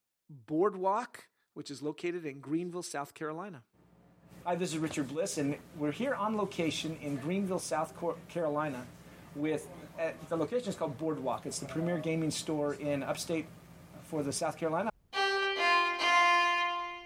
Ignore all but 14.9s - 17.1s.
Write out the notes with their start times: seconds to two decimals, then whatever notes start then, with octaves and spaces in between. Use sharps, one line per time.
15.13 G4
15.56 F4
15.99 F4